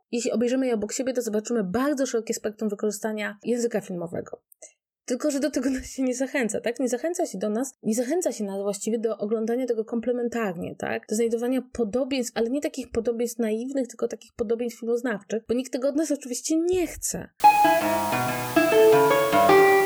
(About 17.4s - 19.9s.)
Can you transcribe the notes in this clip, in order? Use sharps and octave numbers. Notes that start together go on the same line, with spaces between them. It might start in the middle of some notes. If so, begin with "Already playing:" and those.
G#5
E4
G#2
B2
B2
E4
A4
C#3
C#5
G2
G4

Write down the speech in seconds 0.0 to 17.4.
Jeśli obejrzymy je obok siebie, to zobaczymy bardzo szerokie spektrum wykorzystania języka filmowego. Tylko, że do tego nas się nie zachęca, tak? Nie zachęca się do nas, nie zachęca się nas właściwie do oglądania tego komplementarnie, tak? Do znajdowania podobieństw, ale nie takich podobieństw naiwnych, tylko takich podobieństw filmoznawczych, bo nikt tego od nas oczywiście nie chce.